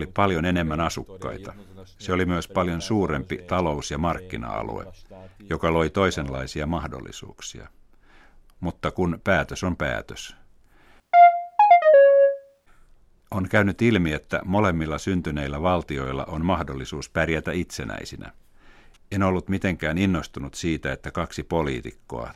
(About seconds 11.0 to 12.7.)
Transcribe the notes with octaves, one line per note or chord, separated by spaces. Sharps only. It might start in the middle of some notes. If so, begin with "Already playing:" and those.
F5
G#5
F5
D#5
C#5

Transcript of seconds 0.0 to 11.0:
oli paljon enemmän asukkaita. Se oli myös paljon suurempi talous- ja markkina-alue, joka loi toisenlaisia mahdollisuuksia. Mutta kun päätös on päätös.